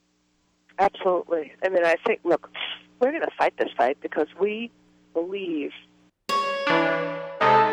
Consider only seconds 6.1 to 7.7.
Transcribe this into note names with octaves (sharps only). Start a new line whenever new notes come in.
C#5
E3 D4
C3 G#3 D#4 A4